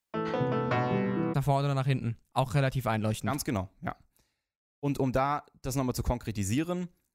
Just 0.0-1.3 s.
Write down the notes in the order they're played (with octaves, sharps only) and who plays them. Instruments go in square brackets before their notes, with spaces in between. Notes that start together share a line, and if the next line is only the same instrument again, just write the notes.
[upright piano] E3 [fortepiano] A3
[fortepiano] B3
[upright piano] C3
[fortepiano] A3
[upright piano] B3
[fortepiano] B2
[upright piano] G3
E3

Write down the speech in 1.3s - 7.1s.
nach vorne oder nach hinten. Auch relativ einleuchtend. Ganz genau, ja. Und um da das nochmal zu konkretisieren,